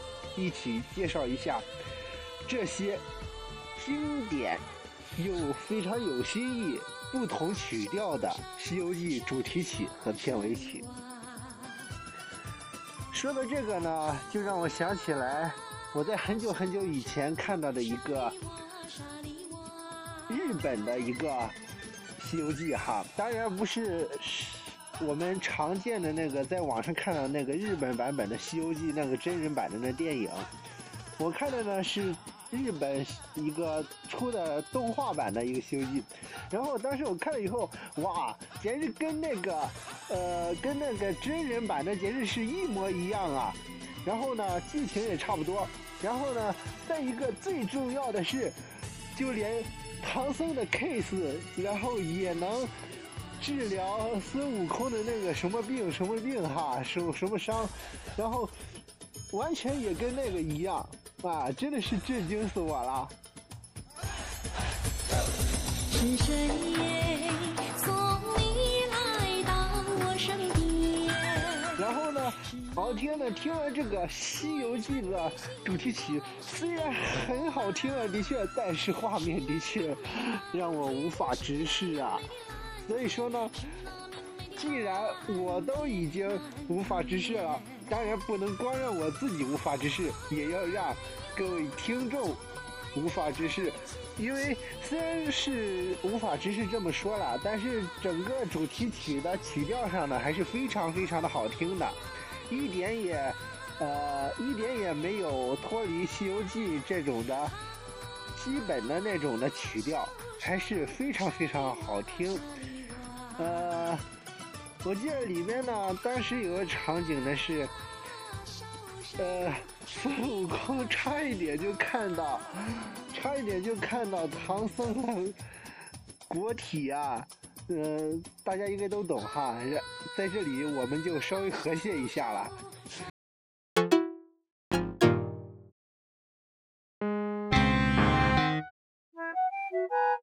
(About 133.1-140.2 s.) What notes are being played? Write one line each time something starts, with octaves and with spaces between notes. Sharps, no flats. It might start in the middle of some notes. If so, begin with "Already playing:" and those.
F3 A4 G#5 C#6 F#6
E4 F#4
G#1 F3 G#5 F6
G2 A#2 D#3 A#3 F4 G#6
G#3
C#2 B2 C4
D#2 G#2
D#3 F#5
E4
F#5
G5
F#4 E5
B4 G#5 A#5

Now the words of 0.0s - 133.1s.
一起介绍一下这些经典又非常有新意、不同曲调的《西游记》主题曲和片尾曲。说到这个呢，就让我想起来我在很久很久以前看到的一个日本的一个《西游记》哈，当然不是。我们常见的那个，在网上看到那个日本版本的《西游记》那个真人版的那电影，我看的呢是日本一个出的动画版的一个《西游记》，然后当时我看了以后，哇，简直跟那个，呃，跟那个真人版的简直是一模一样啊！然后呢，剧情也差不多，然后呢，再一个最重要的是，就连 唐僧的 case，然后也能。治疗孙悟空的那个什么病什么病哈，受什么伤，然后完全也跟那个一样啊，真的是震惊死我了。是谁送你来到我身边？然后呢，好听的，听完这个《西游记》的主题曲，虽然很好听啊，的确，但是画面的确让我无法直视啊。所以说呢，既然我都已经无法直视了，当然不能光让我自己无法直视，也要让各位听众无法直视。因为虽然是无法直视这么说了，但是整个主题曲的曲调上呢，还是非常非常的好听的，一点也呃一点也没有脱离《西游记》这种的基本的那种的曲调，还是非常非常好听。呃，我记得里面呢，当时有个场景呢是，呃，孙悟空差一点就看到，差一点就看到唐僧的国体啊，呃，大家应该都懂哈，在这里我们就稍微和谐一下了。